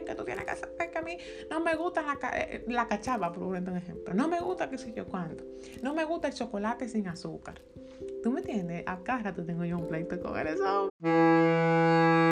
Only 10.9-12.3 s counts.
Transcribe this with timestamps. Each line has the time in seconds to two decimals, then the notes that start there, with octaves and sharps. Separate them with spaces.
11.03 E3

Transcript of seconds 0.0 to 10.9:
que tú tienes que saber que a mí no me gusta la, eh, la cachava, por un ejemplo. No me gusta qué sé yo cuánto. No me gusta el chocolate sin azúcar. ¿Tú me entiendes? Acá rato tengo yo un pleito con él, eso es